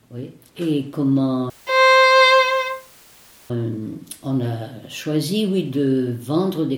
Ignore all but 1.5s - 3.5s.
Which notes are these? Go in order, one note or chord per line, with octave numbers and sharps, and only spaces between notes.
C5